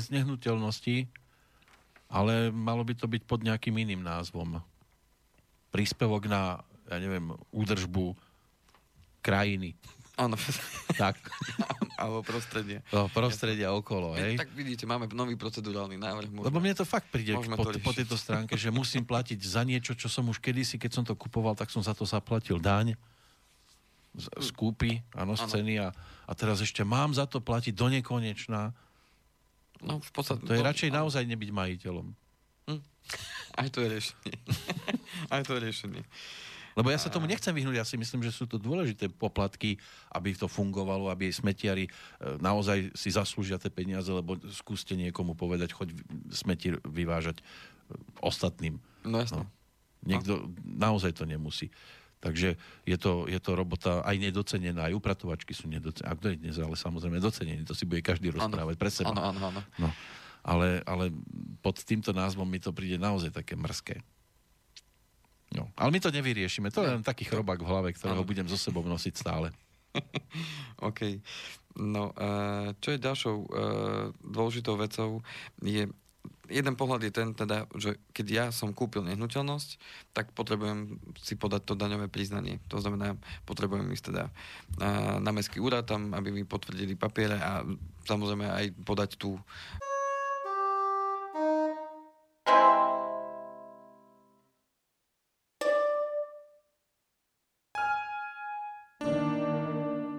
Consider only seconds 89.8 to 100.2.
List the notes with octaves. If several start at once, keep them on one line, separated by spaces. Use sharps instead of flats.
C#5
G4
D#4
C3 G#3 C4 E4
D5
G#5 F6
D#3 A#3 D4